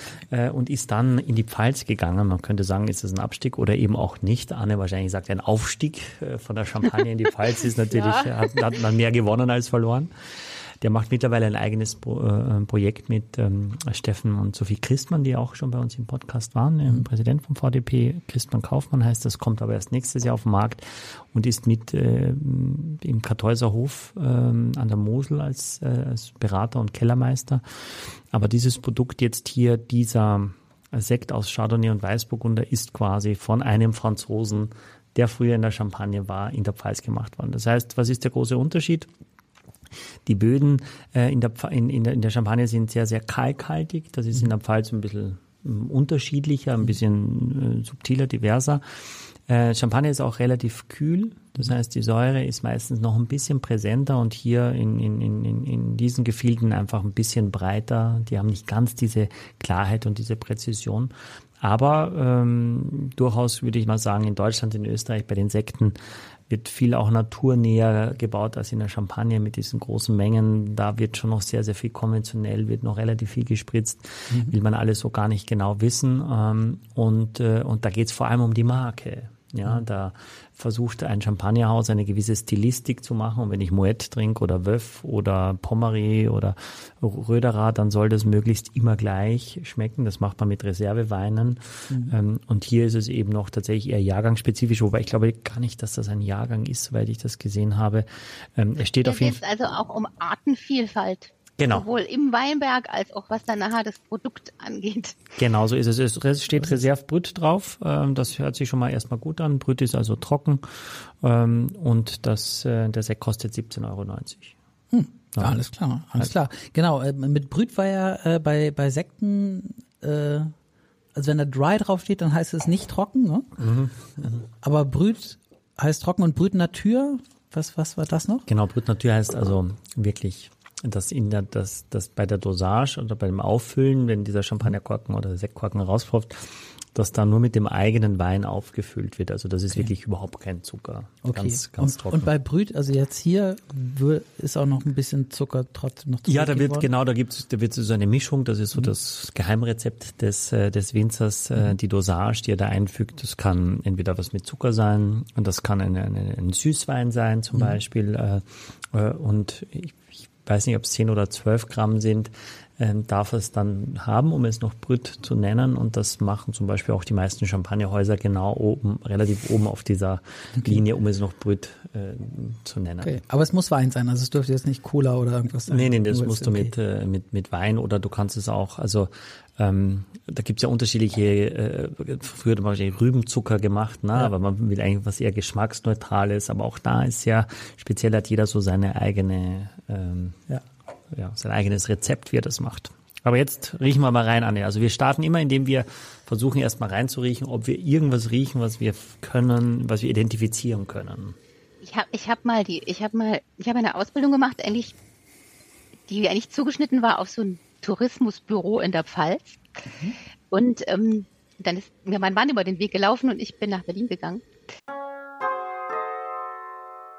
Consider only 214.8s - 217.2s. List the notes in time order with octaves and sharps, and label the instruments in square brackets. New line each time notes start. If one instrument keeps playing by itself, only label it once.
[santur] C#4
F#4 G#4 C5 C6
A4 D#5